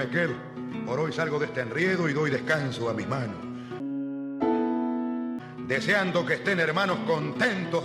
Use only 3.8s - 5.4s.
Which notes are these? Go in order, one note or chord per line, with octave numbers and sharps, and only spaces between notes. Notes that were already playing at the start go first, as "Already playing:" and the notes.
Already playing: C#3 C#4
B3 E4 A4 E5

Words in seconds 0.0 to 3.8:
me quedo. Por hoy salgo de este enriedo y doy descanso a mis manos